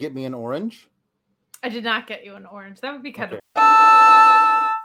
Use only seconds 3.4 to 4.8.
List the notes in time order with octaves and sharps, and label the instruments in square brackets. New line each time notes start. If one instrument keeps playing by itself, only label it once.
[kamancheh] A5 E6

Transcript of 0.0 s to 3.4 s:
get me an orange? I did not get you an orange. That would be kind Okay.